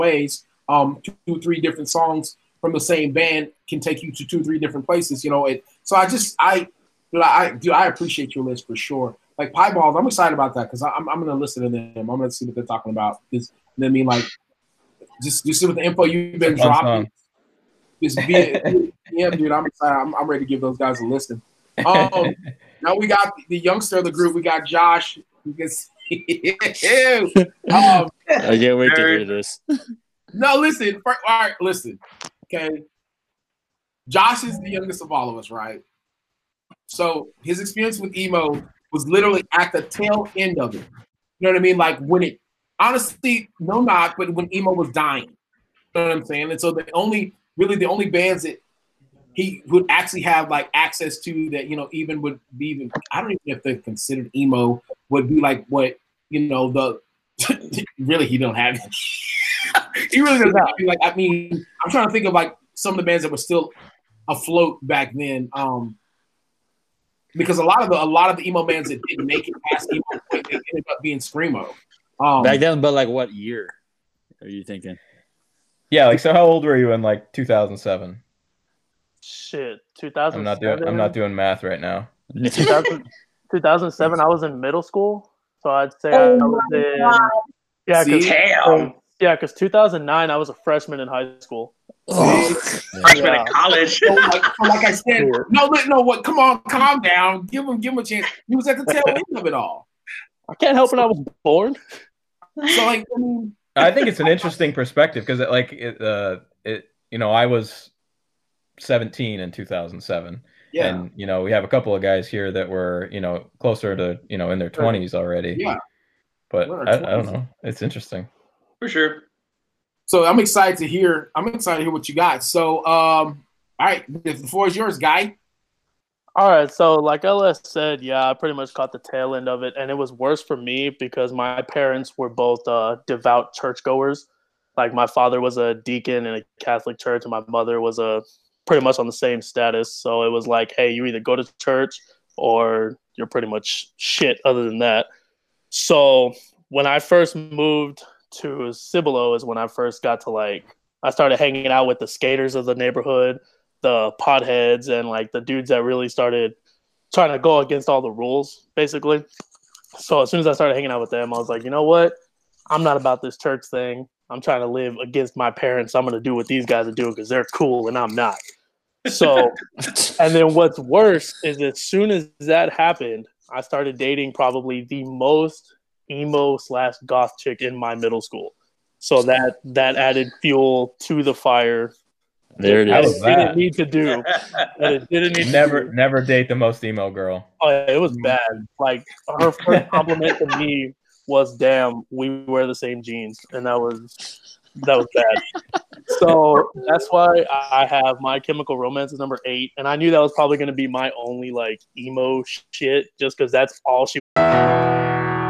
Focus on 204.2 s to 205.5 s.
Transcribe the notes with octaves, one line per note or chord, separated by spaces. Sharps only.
E2 E5
B2
B2